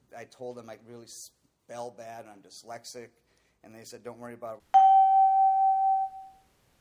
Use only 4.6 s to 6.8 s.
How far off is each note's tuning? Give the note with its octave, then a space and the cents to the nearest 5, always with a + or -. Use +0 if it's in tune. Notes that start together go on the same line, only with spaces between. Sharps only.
G5 -25